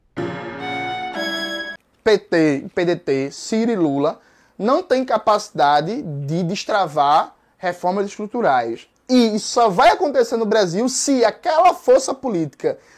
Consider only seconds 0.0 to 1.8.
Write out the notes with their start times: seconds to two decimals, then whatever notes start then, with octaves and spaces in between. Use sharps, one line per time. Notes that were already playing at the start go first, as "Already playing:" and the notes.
0.17 A#2 C#3 F3
0.60 F#5
1.14 G3 E4 G#6